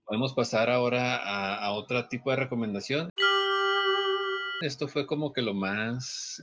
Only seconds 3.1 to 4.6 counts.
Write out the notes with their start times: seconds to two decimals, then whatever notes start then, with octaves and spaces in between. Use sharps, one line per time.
3.18 G4 F6 B6 F#7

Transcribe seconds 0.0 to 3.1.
Podemos pasar ahora a, otro tipo de recomendación.